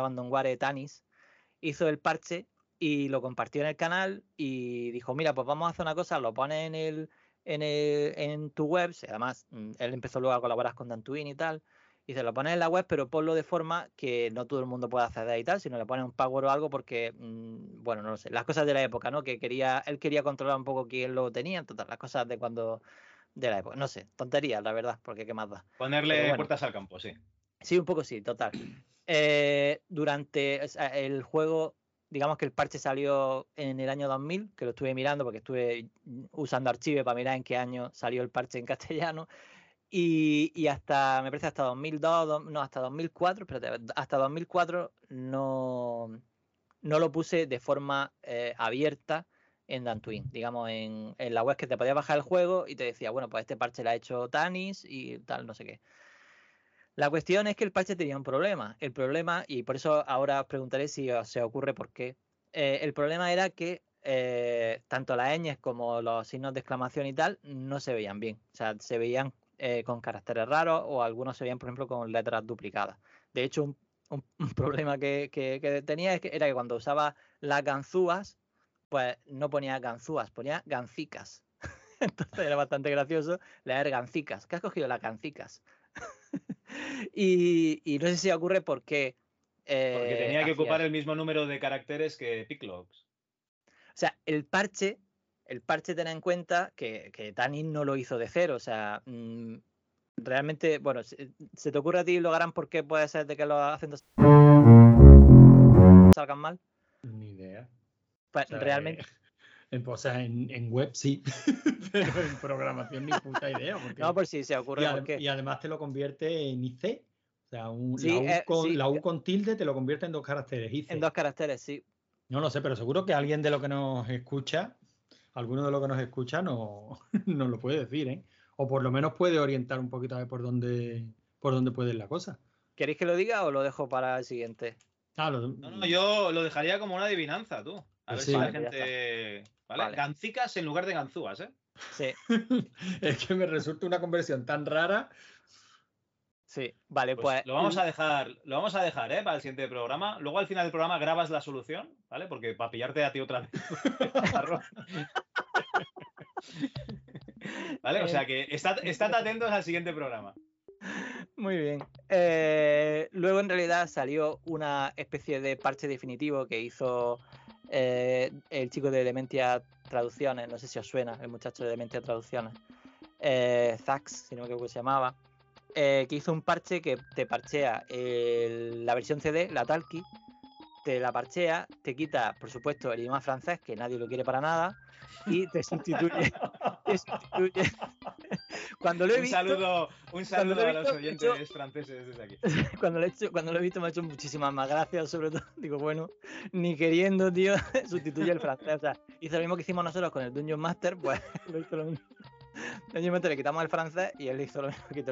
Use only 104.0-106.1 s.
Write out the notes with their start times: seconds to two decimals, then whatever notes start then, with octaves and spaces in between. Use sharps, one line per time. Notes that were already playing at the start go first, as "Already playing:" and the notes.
104.20 D3
104.65 A#2
104.97 C#2
105.26 F1
105.74 F#2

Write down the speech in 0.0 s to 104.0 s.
Abandonware, Tanis, hizo el parche y lo compartió en el canal y dijo, mira, pues vamos a hacer una cosa, lo pones en el, en, el- en tu web, además mm, él empezó luego a colaborar con Dantooine y tal, y se lo pones en la web, pero ponlo de forma que no todo el mundo pueda acceder y tal, sino le pones un password o algo porque, mm, bueno, no lo sé, las cosas de la época, ¿no? Que quería, él quería controlar un poco quién lo tenía, total, las cosas de cuando, de la época, no sé, tonterías, la verdad, porque qué más da. Ponerle bueno. puertas al campo, sí. Sí, un poco sí, total. Eh, durante el juego, digamos que el parche salió en el año 2000, que lo estuve mirando porque estuve usando Archive para mirar en qué año salió el parche en castellano. Y, hasta, me parece hasta 2002, do- no, hasta 2004, espérate, hasta 2004 no, no lo puse de forma eh, abierta en Dantooine, digamos, en, en la web que te podías bajar el juego y te decía, bueno, pues este parche lo ha hecho Tanis y tal, no sé qué. La cuestión es que el parche tenía un problema. El problema, y por eso ahora os preguntaré si os- se ocurre por qué. Eh, el problema era que eh, tanto las ñes como los signos de exclamación y tal no se veían bien. O sea, se veían eh, con caracteres raros o algunos se veían, por ejemplo, con letras duplicadas. De hecho, un, un- un problema que, que- que tenía es que era que cuando usaba las ganzúas, pues no ponía ganzúas, ponía gancicas. Entonces era bastante gracioso leer gancicas. ¿Qué has cogido las gancicas? y, y no sé si ocurre por qué. eh, Porque tenía que hacía ocupar el mismo número de caracteres que Piclox. O sea, el parche, el parche ten en cuenta que, que Tanin no lo hizo de cero. O sea, mm, realmente, bueno, ¿se, se te ocurre a ti, Logarán, por qué puede ser de que los acentos